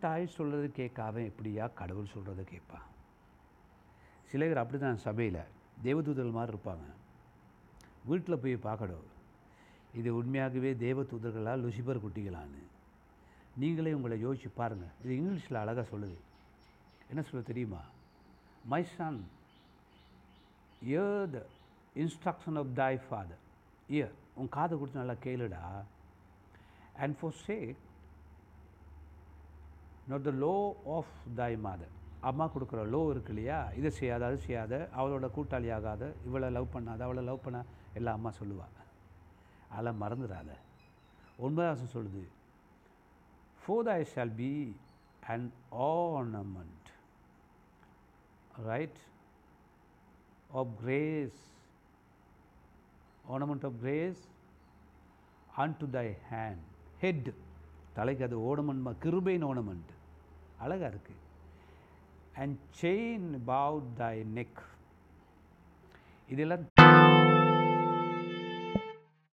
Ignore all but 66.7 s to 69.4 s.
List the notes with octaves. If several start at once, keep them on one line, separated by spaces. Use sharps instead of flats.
D#3 F3 B3 A4 F#5